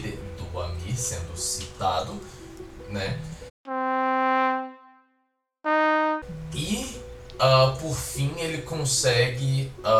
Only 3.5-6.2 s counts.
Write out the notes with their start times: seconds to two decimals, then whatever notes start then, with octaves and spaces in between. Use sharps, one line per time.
3.68 C4
5.65 D#4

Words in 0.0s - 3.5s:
de, do Amir sendo citado, né?